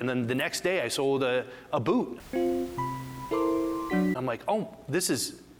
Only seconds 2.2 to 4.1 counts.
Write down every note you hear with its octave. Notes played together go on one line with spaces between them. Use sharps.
C4 F4
C3 B5
E4 A4 A#4 C5 C6 D6
F#3 D4 F#4 B6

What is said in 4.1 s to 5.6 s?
I'm like, oh, this is,